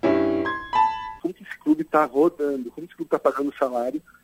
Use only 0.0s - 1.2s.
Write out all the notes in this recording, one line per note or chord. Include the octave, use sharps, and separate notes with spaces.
G2 C#4 E4
C6 G#6
A5 B5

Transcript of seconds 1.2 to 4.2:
Como que esse clube está rodando? Como que esse clube está pagando salário